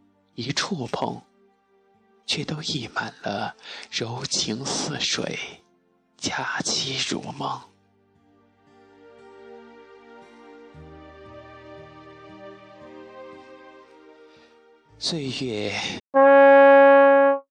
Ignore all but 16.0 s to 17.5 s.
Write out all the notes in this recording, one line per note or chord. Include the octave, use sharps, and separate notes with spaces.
C#4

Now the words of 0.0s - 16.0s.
一触碰，却都溢满了柔情似水，佳期如梦。岁月